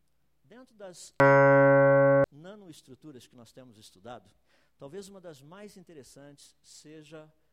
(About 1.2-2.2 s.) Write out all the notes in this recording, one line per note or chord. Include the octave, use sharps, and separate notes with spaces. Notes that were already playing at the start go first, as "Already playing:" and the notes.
Already playing: C#3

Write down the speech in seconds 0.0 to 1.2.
dentro das